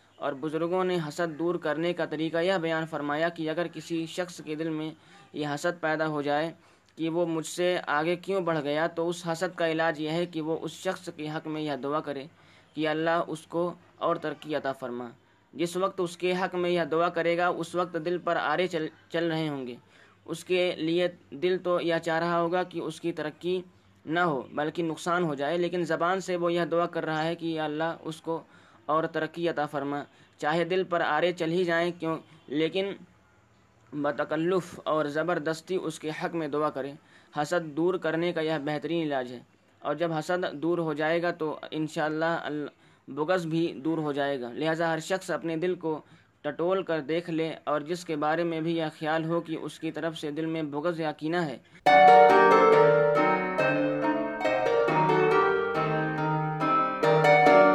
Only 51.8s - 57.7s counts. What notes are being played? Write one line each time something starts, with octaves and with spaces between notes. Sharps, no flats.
F#2 D5 F#5
A#4 D5
F#3 A#3 D4 G4 A#4
A4 C5
D#3 A#4 D5
F#3 C4 D#4
D3 C5 D#5
A3 D#4
F#5
C3 C5 D#5
A#4 D5
D#3 F#3 A#3 D#4 F#4
F#4 A4
G2 G4 A#4
D#3 A3 C4 D#4
D#3
G3 C4 D#4
D#3 A#4 D5
D5 F#5
F#3 A#3 D4 A#4 D5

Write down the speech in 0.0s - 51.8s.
اور بزرگوں نے حسد دور کرنے کا طریقہ یہ بیان فرمایا کہ اگر کسی شخص کے دل میں یہ حسد پیدا ہو جائے کہ وہ مجھ سے آگے کیوں بڑھ گیا، تو اس حسد کا علاج یہ ہے کہ وہ اس شخص کے حق میں یہ دعا کرے کہ اللہ اس کو اور ترقی عطا فرما۔ جس وقت اس کے حق میں یہ دعا کرے گا، اس وقت دل پر آرے چل چل رہے ہوں گے۔ اس کے لیے دل تو یہ چاہ رہا ہوگا کہ اس کی ترقی نہ ہو، بلکہ نقصان ہو جائے۔ لیکن زبان سے وہ یہ دعا کر رہا ہے کہ یا اللہ اس کو اور ترقی عطا فرما۔ چاہے دل پر آرے چل ہی جائیں، کیوں؟ لیکن بتکلف اور زبردستی اس کے حق میں دعا کرے حسد دور کرنے کا یہ بہترین علاج ہے۔ اور جب حسد دور ہو جائے گا تو انشاءاللہ اللہ بغض بھی دور ہو جائے گا۔ لہٰذا ہر شخص اپنے دل کو ٹٹول کر دیکھ لے اور جس کے بارے میں بھی یہ خیال ہو کہ اس کی طرف سے دل میں بغض یا کینہ ہے،